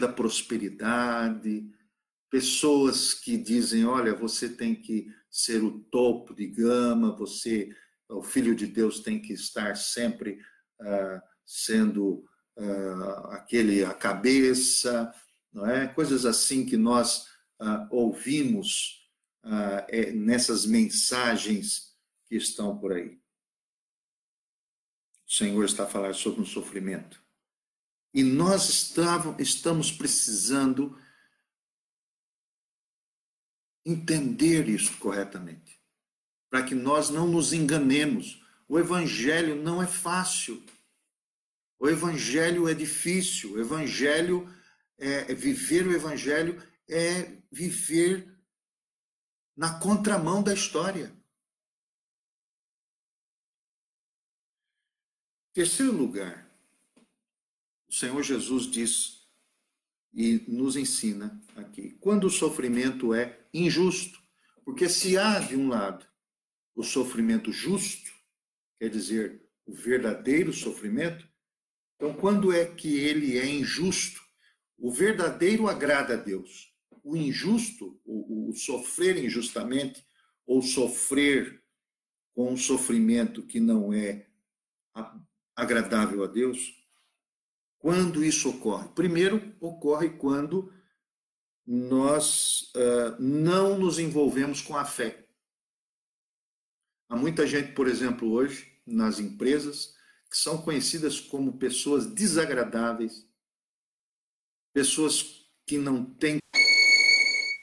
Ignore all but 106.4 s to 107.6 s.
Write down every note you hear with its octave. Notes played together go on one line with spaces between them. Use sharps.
C#7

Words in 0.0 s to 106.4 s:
da prosperidade, pessoas que dizem, olha, você tem que ser o topo de gama, você, o filho de Deus tem que estar sempre uh, sendo uh, aquele a cabeça, não é? Coisas assim que nós uh, ouvimos é, nessas mensagens que estão por aí. O Senhor está a falar sobre o sofrimento. E nós estamos precisando entender isso corretamente, para que nós não nos enganemos. O evangelho não é fácil. O evangelho é difícil. O evangelho é, é viver o evangelho é viver na contramão da história. Terceiro lugar, o Senhor Jesus diz e nos ensina aqui, quando o sofrimento é injusto, porque se há de um lado o sofrimento justo, quer dizer, o verdadeiro sofrimento, então quando é que ele é injusto? O verdadeiro agrada a Deus. O injusto, o, o sofrer injustamente, ou sofrer com um sofrimento que não é agradável a Deus, quando isso ocorre? Primeiro, ocorre quando nós uh, não nos envolvemos com a fé. Há muita gente, por exemplo, hoje, nas empresas, que são conhecidas como pessoas desagradáveis, pessoas que não têm